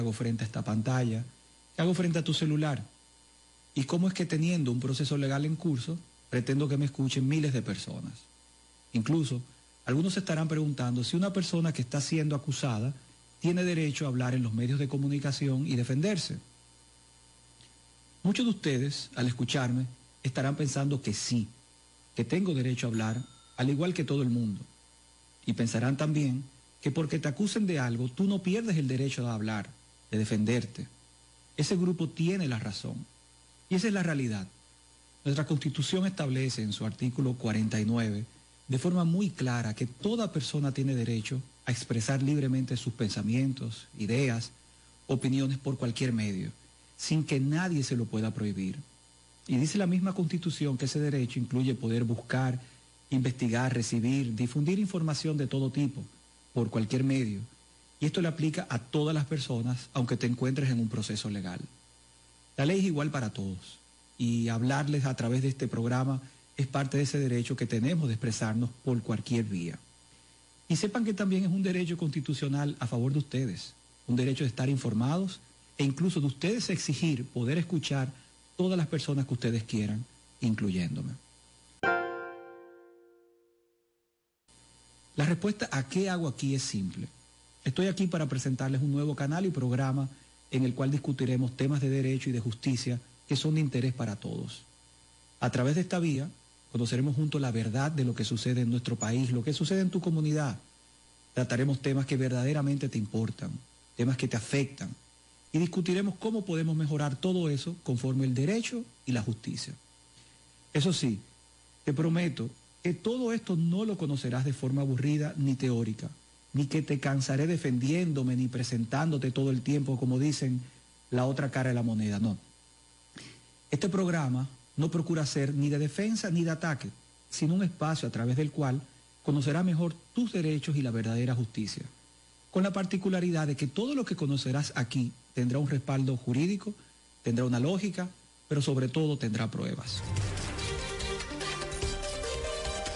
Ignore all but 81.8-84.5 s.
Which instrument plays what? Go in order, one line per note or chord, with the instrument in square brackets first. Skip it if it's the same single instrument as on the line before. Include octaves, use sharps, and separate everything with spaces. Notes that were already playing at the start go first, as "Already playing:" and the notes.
[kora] F4 A#4 C5 G5